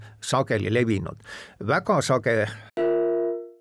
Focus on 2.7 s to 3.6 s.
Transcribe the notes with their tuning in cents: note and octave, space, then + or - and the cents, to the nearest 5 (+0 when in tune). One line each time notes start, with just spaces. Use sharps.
F4 +0 A#4 +0 E5 +0